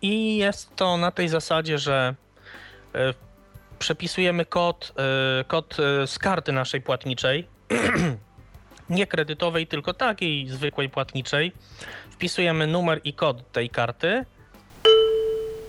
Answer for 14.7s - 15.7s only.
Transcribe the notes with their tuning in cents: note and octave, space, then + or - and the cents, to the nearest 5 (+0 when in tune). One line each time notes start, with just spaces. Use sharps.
A4 +10